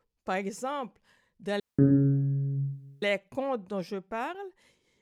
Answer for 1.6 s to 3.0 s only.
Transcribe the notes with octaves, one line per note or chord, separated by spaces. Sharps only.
C#3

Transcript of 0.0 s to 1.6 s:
Par exemple, dans